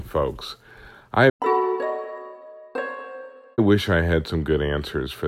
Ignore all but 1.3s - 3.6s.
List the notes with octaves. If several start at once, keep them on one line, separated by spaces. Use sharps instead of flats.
F#4 A4 B5
C#5 D#5
C5 C#5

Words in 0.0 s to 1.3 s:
folks? I